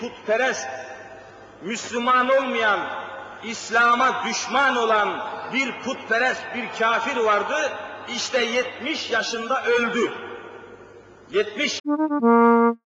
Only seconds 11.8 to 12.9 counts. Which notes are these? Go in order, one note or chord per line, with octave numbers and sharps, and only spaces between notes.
D4
D#4
D4
A#3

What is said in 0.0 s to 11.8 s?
putperest, Müslüman olmayan, İslam'a düşman olan bir putperest, bir kafir vardı. İşte 70 yaşında öldü. 70